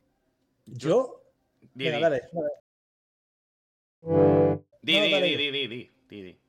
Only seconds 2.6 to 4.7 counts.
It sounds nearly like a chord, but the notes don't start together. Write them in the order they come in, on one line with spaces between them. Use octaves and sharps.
E3 G2 D3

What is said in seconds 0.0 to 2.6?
Yo. Di, Venga, di. dale, dale.